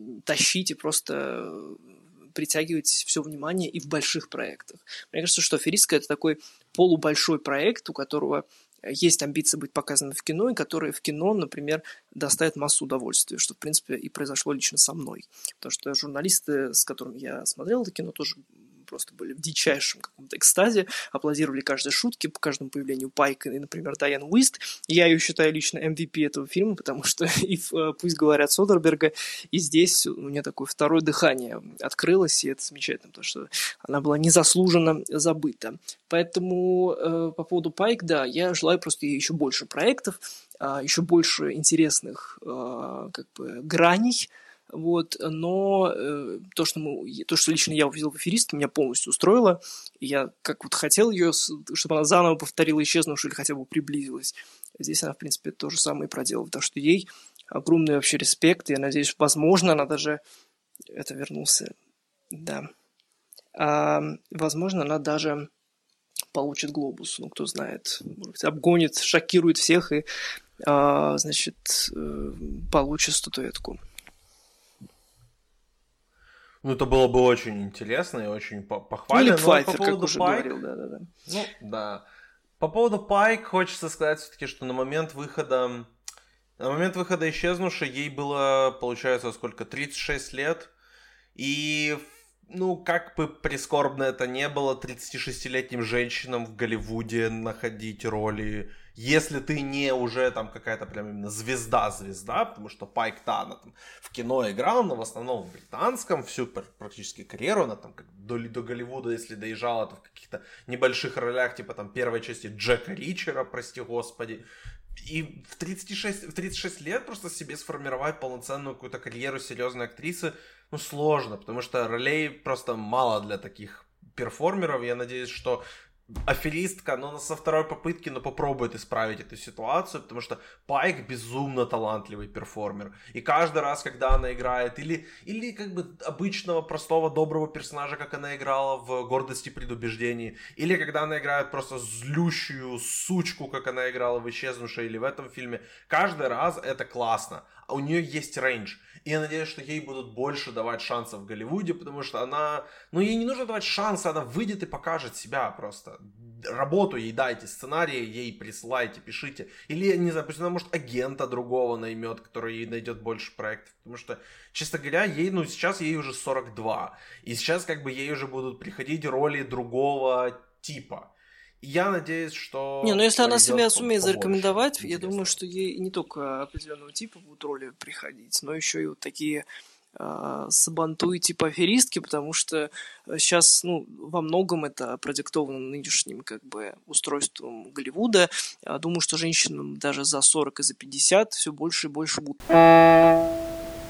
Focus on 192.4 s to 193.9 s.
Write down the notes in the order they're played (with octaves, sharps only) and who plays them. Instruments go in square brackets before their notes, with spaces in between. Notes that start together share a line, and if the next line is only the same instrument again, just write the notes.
[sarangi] E3